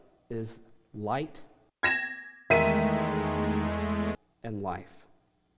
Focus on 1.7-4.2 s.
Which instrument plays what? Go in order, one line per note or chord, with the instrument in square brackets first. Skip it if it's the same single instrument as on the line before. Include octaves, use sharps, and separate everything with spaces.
[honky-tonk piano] G#6 A#6 E7
[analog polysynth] E2 G#3 A3 [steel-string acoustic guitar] D#3 [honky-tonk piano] E5 B6 D#7